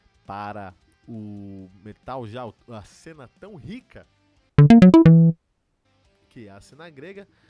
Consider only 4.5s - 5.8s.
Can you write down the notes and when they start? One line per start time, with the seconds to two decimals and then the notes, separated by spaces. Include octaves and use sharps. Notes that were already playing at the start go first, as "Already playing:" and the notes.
4.58 D3
4.70 A#3
4.82 F#3
4.94 E4
5.06 E3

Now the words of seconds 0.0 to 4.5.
para o metal já, a cena tão rica